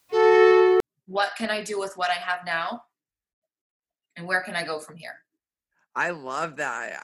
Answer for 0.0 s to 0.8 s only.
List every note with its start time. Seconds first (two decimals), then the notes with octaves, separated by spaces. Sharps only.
0.12 F#4 A4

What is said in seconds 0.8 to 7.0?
what can I do with what I have now and where can I go from here? I love that.